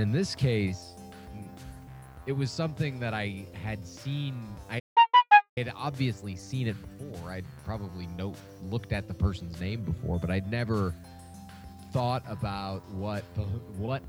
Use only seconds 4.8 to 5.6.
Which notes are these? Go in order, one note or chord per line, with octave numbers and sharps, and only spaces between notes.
A#5
B5
G#5